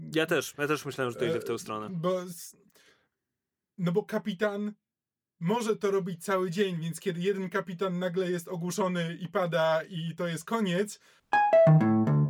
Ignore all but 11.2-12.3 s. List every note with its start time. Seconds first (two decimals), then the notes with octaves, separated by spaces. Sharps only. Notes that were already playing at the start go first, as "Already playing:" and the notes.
11.33 G#5
11.53 E5
11.67 D#3
11.81 A2
12.07 D2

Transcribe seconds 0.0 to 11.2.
Ja też, ja też myślałem, że to idzie w tę stronę. Bo no bo kapitan może to robić cały dzień, więc kiedy jeden kapitan nagle jest ogłuszony i pada i to jest koniec,